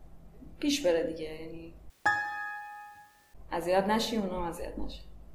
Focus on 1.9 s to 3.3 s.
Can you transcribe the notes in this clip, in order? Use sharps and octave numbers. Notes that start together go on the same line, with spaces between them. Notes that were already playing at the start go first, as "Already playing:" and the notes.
G#5 D#6 G#6 A6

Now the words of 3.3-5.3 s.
اذیت نشی اونا اذیت نشی